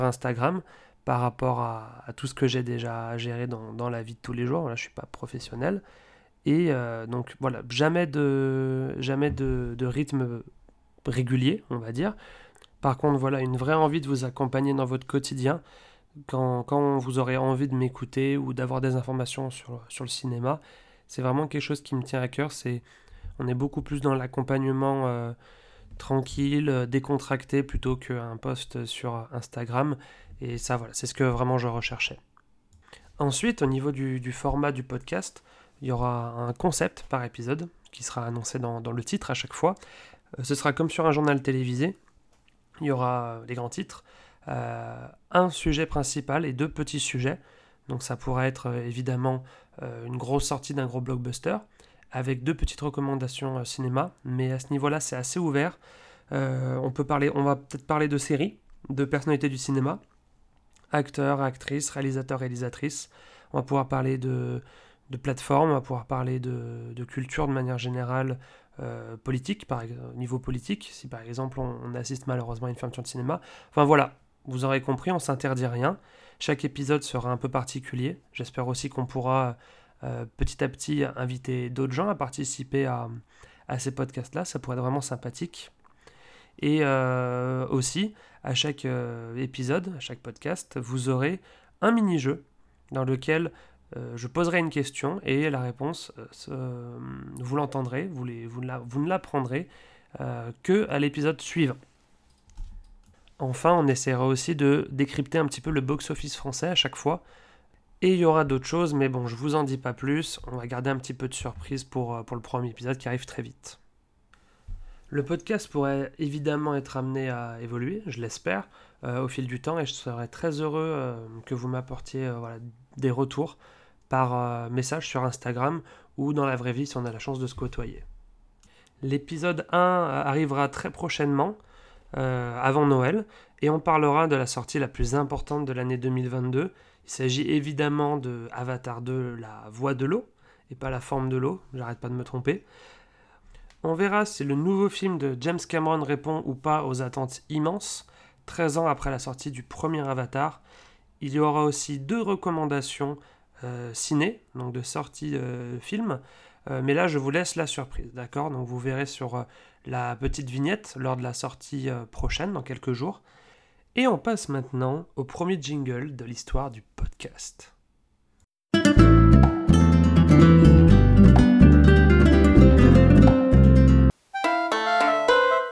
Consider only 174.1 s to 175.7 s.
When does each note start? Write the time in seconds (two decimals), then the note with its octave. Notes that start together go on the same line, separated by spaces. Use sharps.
174.34 G5
174.44 E4 F5
174.72 A3
174.86 F5
175.00 D3
175.07 E5
175.28 B4 C5
175.51 E5